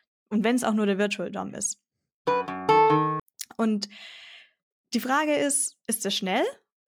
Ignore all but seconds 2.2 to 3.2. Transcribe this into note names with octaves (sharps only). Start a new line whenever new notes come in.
F#2 B4
F#2
D#3 A4
D#3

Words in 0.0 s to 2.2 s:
Und wenn es auch nur der Virtual DOM ist.